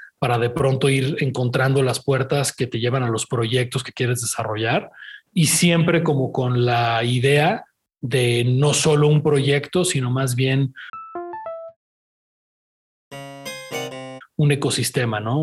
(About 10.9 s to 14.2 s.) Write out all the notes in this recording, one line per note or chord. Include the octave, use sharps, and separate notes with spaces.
E6
F4
A5
E5
C#3
C5 G#5 D#6
C3 D#3 D5 F#5 D#6
C3